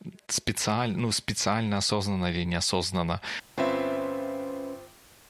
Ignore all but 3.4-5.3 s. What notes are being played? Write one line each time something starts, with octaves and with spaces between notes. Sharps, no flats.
G1 C4 C#4 F4 B4 C5 E5